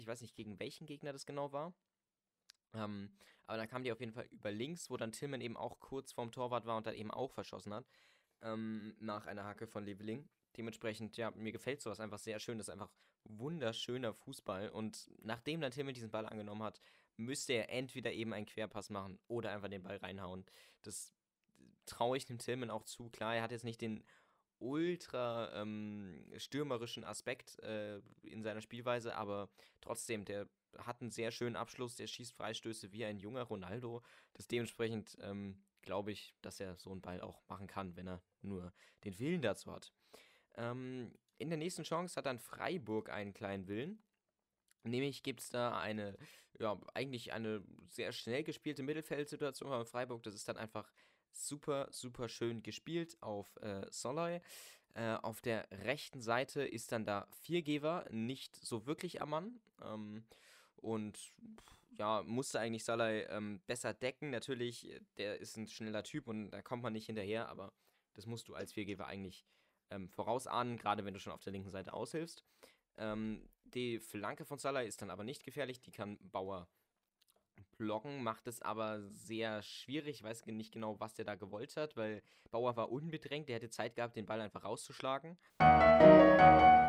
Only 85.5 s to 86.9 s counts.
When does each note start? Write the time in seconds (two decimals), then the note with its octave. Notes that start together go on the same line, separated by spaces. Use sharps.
85.60 D#2 F#5
85.80 E5
86.00 D#3 F#3 D#5
86.19 C#5
86.39 D#2 F#5
86.59 F#5